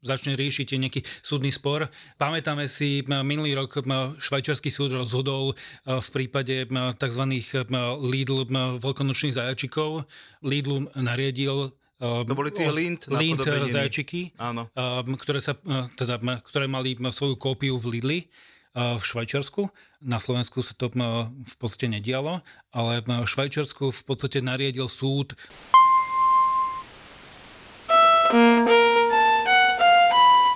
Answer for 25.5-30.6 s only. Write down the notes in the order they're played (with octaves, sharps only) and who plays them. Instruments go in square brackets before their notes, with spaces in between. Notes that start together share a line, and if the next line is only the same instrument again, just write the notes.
[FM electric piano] C6
[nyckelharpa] E5
A#3
A#4
A5
F#5
F5
B5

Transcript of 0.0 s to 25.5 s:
začne riešiť nejaký súdny spor. Pamätáme si, minulý rok švajčiarsky súd rozhodol v prípade tzv. Lidl veľkonočných zajačikov. Lidl nariadil to boli tie Lind, Lind zajačiky, Áno. ktoré, sa, teda, ktoré mali svoju kópiu v Lidli v Švajčiarsku. Na Slovensku sa to v podstate nedialo, ale v Švajčiarsku v podstate nariadil súd